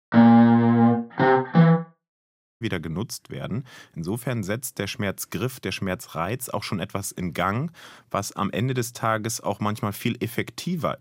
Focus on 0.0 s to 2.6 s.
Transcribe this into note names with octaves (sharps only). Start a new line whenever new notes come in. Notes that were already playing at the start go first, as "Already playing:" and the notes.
A#2
C3
E3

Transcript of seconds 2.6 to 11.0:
wieder genutzt werden. Insofern setzt der Schmerzgriff, der Schmerzreiz auch schon etwas in Gang, was am Ende des Tages auch manchmal viel effektiver